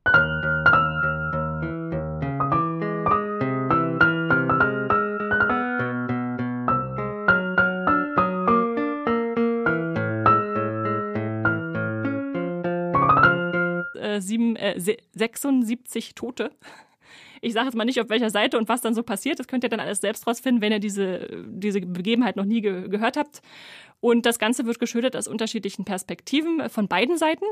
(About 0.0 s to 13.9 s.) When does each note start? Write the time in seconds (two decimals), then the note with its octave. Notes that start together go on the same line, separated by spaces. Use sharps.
0.06 F#6
0.14 D#2 F6
0.43 D#2
0.66 F6
0.73 D#2 E6
1.03 D#2
1.33 D#2
1.62 E3
1.92 D#2
2.22 C#3
2.40 D#6
2.52 E3 D6
2.82 G#3
3.06 D6
3.11 G#3 D#6
3.41 C3
3.70 E3 E6
4.00 E3 F6
4.30 C3 F6
4.49 E6
4.60 G#3 F6
4.90 G#3 E6
5.20 G#3
5.31 F#6
5.40 F6
5.49 B3 E6
5.79 B2
6.09 B2
6.39 B2
6.68 C2 E6
6.98 G#3
7.28 F#3 F6
7.58 F#3 F6
7.87 D4 E6
8.17 F#3 D#6
8.48 A#3 D6
8.77 D4
9.07 A#3 E6
9.37 A#3
9.66 E3 F6
9.96 A2
10.26 G#3 E6
10.55 A2
10.85 G#3
11.15 A2
11.45 E3 F6
11.75 A2
12.05 C#4
12.35 F3
12.64 F3
12.94 C#3 C#6
13.02 D6
13.09 D#6
13.17 E6
13.23 F3 F6
13.53 F3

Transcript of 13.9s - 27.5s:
äh, sieben, äh, 76 Tote. Ich sage jetzt mal nicht, auf welcher Seite und was dann so passiert. Das könnt ihr dann alles selbst rausfinden, wenn ihr diese, diese Begebenheit noch nie ge gehört habt. Und das Ganze wird geschildert aus unterschiedlichen Perspektiven von beiden Seiten,